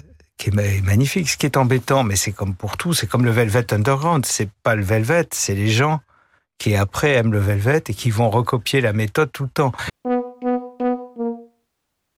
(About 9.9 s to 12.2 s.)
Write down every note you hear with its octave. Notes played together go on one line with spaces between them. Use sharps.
B3
B3
B3
A#3